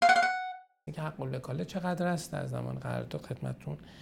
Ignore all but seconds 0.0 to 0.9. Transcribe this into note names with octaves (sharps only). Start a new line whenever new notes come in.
F5
F#5
F5
F#5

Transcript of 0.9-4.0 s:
اینکه حق الوکاله چقدر است در زمان قرارداد خدمتتون